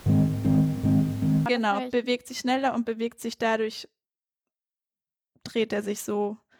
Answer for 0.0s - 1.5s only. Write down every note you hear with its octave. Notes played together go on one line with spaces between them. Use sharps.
G#2 D#3 G#3 C4
G#2 D#3 G#3 C4
G#2 D#3 G#3 C4
D#3 G#3 C4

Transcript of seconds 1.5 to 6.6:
genau, bewegt sich schneller und bewegt sich dadurch, dreht er sich so